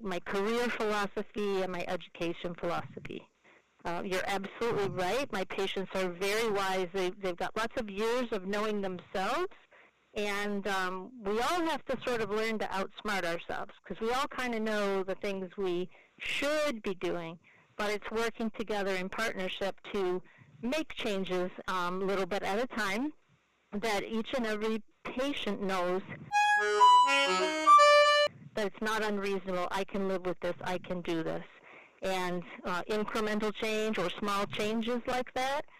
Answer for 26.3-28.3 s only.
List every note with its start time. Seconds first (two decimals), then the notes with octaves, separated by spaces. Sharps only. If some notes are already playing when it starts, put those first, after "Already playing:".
26.33 G#5
26.59 G#3
26.80 B5
27.06 C#4
27.27 F#3
27.41 D#4
27.67 D6
27.78 D5
28.04 D5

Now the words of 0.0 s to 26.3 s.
my career philosophy and my education philosophy. Uh, you're absolutely right. My patients are very wise. They, they've got lots of years of knowing themselves. And um, we all have to sort of learn to outsmart ourselves because we all kind of know the things we should be doing but it's working together in partnership to make changes um, little bit at a time that each and every patient knows